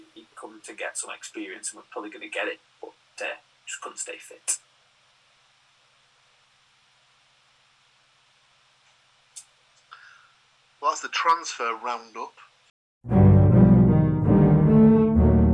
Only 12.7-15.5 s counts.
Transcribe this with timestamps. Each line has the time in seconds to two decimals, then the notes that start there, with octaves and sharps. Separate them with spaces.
13.10 B1 G2 D3 F#3 G3
13.50 B1 G#2 B2 F3 G3
13.88 D#3
14.24 A1 D#2 D3 D#3 G3
14.69 A3
15.17 D#2 A#2 F#3 A3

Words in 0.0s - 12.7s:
he'd come to get some experience and we're probably going to get it, but uh, just couldn't stay fit. Well, that's the transfer roundup.